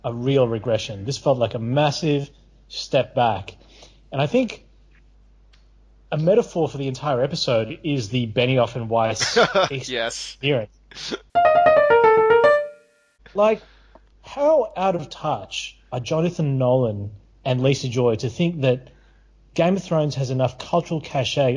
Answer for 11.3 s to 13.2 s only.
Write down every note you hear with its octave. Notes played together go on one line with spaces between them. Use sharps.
F5
D#5
F5
D#5
D5
A#4
A4
A4
A#4
D5